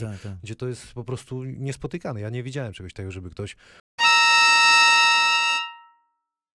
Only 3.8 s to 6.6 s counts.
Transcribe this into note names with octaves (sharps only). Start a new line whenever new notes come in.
A#5 E6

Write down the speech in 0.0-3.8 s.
tak, tak, tak. Gdzie to jest po prostu niespotykane. Ja nie widziałem czegoś takiego, żeby ktoś